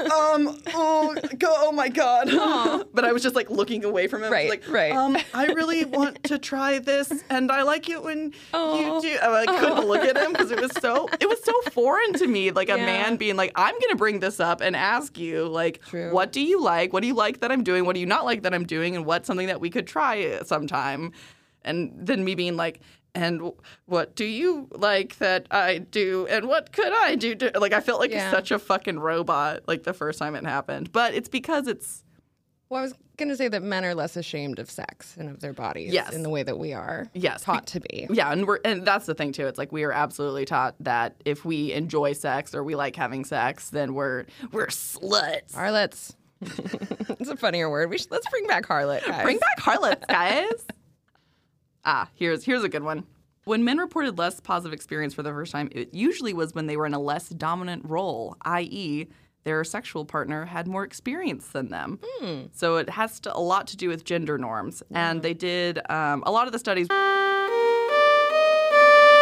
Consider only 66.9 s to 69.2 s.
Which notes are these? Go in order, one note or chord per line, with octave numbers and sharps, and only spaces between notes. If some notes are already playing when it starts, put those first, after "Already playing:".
Already playing: G4
A#4
D5
D#5
D5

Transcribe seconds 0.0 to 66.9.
um, oh, go, oh my god. but I was just like looking away from him. Right, like, right. Um, I really want to try this, and I like it when Oh. you do. I couldn't look at him because it was so it was so foreign to me. Like a man being like, I'm gonna bring this up and ask you, like, True. what do you like? What do you like that I'm doing? What do you not like that I'm doing? And what's something that we could try sometime? And then me being like. And what do you like that I do? And what could I do? To, like I felt like Yeah. such a fucking robot like the first time it happened. But it's because it's Well, I was going to say that men are less ashamed of sex and of their bodies Yes. in the way that we are Yes, taught to be. yeah, and we're and that's the thing too. It's like we are absolutely taught that if we enjoy sex or we like having sex, then we're we're sluts. Harlots. it's a funnier word. We should, let's bring back harlot, guys. Bring back harlots, guys. ah, here's here's a good one. When men reported less positive experience for the first time, it usually was when they were in a less dominant role, i.e., their sexual partner had more experience than them. So it has to, a lot to do with gender norms. And they did um, a lot of the studies